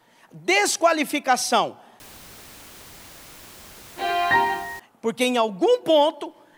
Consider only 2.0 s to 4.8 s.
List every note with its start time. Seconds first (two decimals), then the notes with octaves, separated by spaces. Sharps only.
4.01 F4 G4
4.31 A#5 A#6